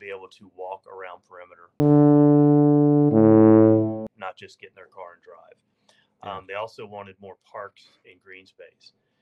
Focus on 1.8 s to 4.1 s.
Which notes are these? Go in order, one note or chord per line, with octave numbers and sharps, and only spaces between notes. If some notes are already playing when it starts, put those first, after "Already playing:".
Already playing: D3
A2